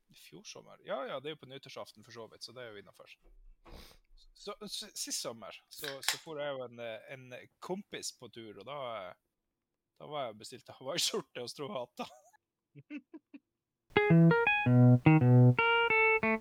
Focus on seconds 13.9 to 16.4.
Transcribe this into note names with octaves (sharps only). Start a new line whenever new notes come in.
G#4
E3
A#4
G#5
B2
D#3
B2
A#4
A4
A3